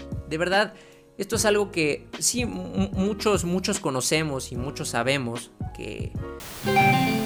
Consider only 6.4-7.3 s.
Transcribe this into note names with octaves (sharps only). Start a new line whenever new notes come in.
C#2 G#2 G4 C5
A#2 C#3 G3 G5
F3 C4
A3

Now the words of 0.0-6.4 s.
De verdad, esto es algo que sí, muchos, muchos conocemos y muchos sabemos que,